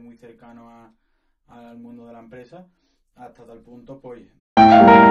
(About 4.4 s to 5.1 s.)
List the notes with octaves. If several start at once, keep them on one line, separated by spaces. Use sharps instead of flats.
A2 G5
F5
G3 A#3
A#4